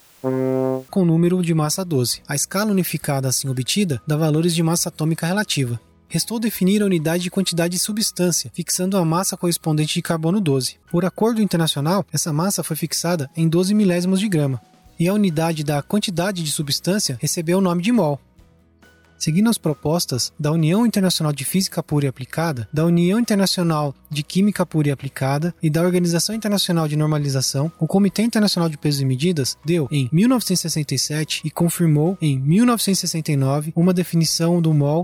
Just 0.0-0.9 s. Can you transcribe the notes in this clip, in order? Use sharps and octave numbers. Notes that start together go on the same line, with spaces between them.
C3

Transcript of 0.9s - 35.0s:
com número de massa 12. A escala unificada assim obtida dá valores de massa atômica relativa restou definir a unidade de quantidade de substância, fixando a massa correspondente de carbono 12. Por acordo internacional, essa massa foi fixada em 12 milésimos de grama, e a unidade da quantidade de substância recebeu o nome de mol seguindo as propostas da União Internacional de Física Pura e Aplicada, da União Internacional de Química Pura e Aplicada e da Organização Internacional de Normalização, o Comitê Internacional de Pesos e Medidas deu em 1967 e confirmou em 1969 uma definição do MOL